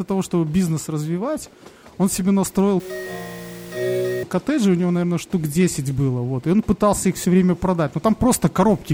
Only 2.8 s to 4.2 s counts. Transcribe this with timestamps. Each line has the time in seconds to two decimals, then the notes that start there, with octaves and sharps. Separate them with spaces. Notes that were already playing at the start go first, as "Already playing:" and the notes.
Already playing: F#3
2.90 D#5
3.06 A#2 F3
3.72 B2 F#3 D#5
3.83 C#5
3.94 C#5
4.05 D#5